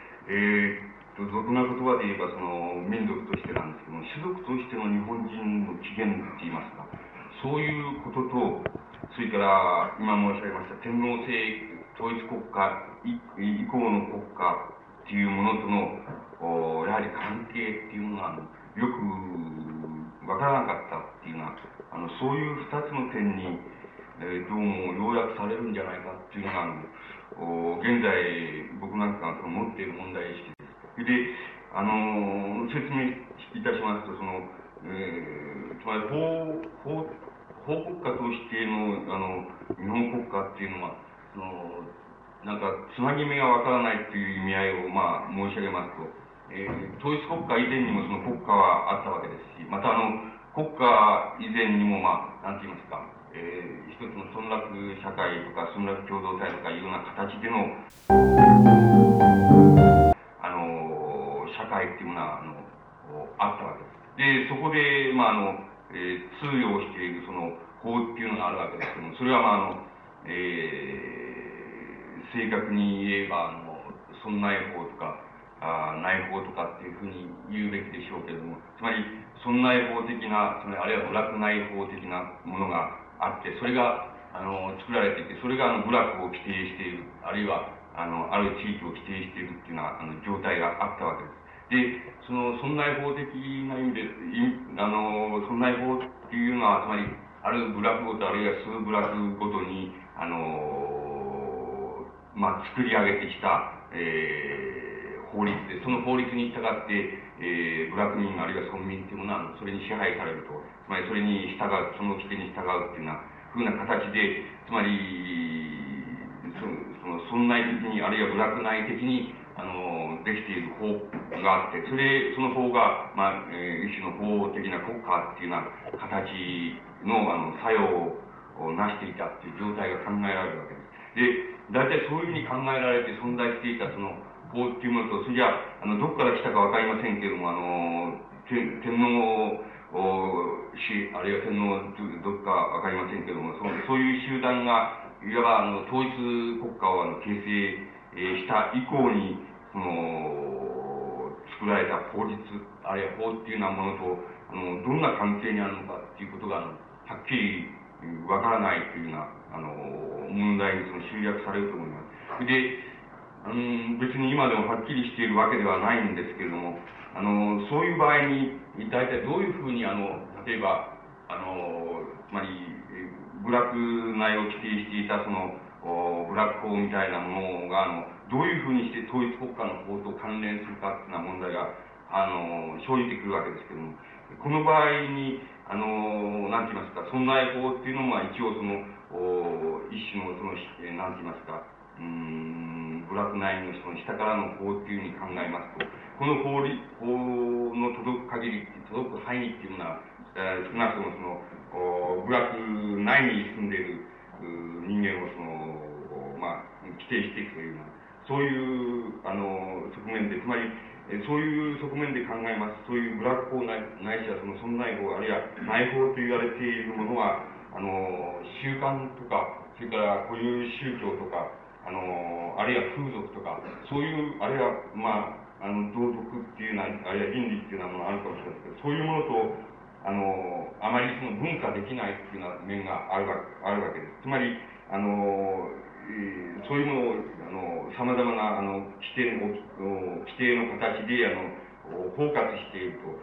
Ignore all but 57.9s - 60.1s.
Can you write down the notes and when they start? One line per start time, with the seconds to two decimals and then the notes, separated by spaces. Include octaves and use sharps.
58.09 C2 G5
58.37 B2 G#3 G#5
58.65 A#2 G5
58.93 G3 A#3
59.20 G2 G5
59.48 D3 G3 A#3
59.77 D#2 F5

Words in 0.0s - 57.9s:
えー、と、俗な言葉で言えば、その、民族としてなんですけども、種族としての日本人の起源って言いますか、そういうことと、それから、今申し上げました、天皇制統一国家以降の国家っていうものとの、やはり関係っていうのが、よくわからなかったっていうのは、あの、そういう二つの点に、えー、どうも要約されるんじゃないかっていうのが、あの、現在、僕なんかがその持っている問題意識です。で、あの、説明いたしますと、その、えー、つまり法、法、法国家としての、あの、日本国家っていうのは、その、なんか、つなぎ目がわからないっていう意味合いを、まあ、申し上げますと、えー、統一国家以前にもその国家はあったわけですし、またあの、国家以前にも、まあ、なんて言いますか、えー、一つの村落社会とか村落共同体とかいうような形での、